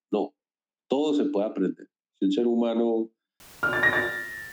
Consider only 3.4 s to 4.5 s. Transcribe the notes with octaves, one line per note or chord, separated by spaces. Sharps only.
F6
A6
A#6
A6